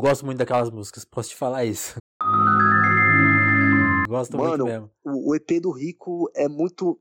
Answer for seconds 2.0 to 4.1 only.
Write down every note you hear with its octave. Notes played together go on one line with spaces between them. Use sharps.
G#2 E3 C4 F#4 D#6
E6
F#6
G#6
A6
C7
G#2 D#3 G#3 C#4 E4 C7
A6
C7
A6
G#6
F#2 C#3 E3 C6